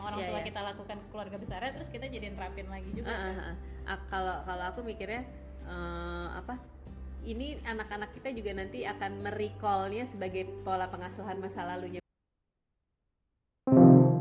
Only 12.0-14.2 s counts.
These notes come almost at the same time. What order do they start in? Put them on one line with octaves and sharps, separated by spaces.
C4 C3 F3 D#3